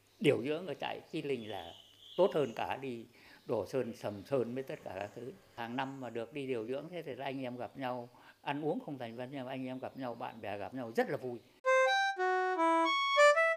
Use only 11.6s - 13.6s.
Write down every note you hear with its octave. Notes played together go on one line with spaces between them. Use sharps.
C5
G5
F#4
E4
C#6
D5
E5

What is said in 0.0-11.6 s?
điều dưỡng ở tại Chí Linh là tốt hơn cả đi đổ sơn sầm sơn với tất cả các thứ hàng năm mà được đi điều dưỡng thế thì anh em gặp nhau ăn uống không thành vấn đề anh em gặp nhau bạn bè gặp nhau rất là vui